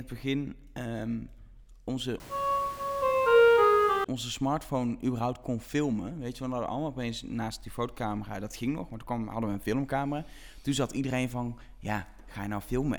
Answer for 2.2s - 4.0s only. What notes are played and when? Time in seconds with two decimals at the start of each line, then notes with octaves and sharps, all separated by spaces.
2.31 C#5
2.79 C#5
3.02 C5
3.26 A#4
3.58 G#4
3.89 G4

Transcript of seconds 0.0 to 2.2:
het begin ehm, onze,